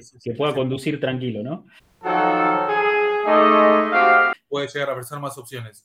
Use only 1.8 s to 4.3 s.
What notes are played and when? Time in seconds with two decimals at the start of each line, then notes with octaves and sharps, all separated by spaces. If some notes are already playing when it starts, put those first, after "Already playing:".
2.04 D#3 F3 F#3 F#4 A4
2.68 G#4
3.25 G#3 A3 D#4 G#4 D5 D#5
3.93 C4 F#4 G4 F5